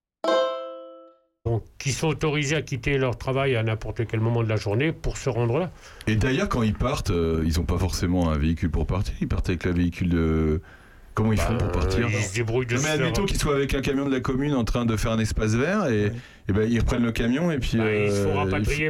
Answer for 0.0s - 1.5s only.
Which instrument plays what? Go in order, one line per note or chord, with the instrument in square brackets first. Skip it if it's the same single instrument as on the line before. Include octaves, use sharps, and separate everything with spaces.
[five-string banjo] E4 C5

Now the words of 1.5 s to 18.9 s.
Donc, qui sont autorisés à quitter leur travail à n'importe quel moment de la journée pour se rendre là. Et d'ailleurs quand ils partent, euh, ils ont pas forcément un véhicule pour partir, ils partent avec le véhicule de. Comment ils font pour Ben, partir Ils se débrouillent de Non, mais se admettons qu'ils soient avec un camion de la commune en train de faire un espace vert et, et ben ils reprennent le camion et puis Bah, ils se euh, font rapatrier ils-